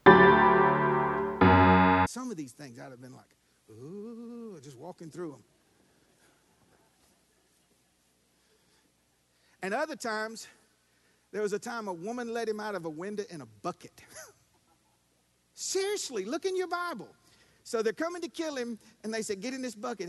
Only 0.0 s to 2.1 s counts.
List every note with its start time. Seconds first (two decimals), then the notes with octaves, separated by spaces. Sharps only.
0.06 D2 F#3 G4 B5 A6
1.41 F#2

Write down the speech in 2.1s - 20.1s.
Some of these things I'd have been like, ooh, just walking through them. And other times, there was a time a woman let him out of a window in a bucket. Seriously, look in your Bible. So they're coming to kill him, and they said, Get in this bucket.